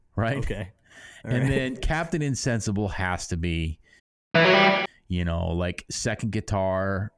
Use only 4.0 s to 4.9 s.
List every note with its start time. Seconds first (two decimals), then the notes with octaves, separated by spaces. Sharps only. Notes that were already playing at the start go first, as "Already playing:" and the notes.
4.35 E3
4.45 F#3
4.53 G3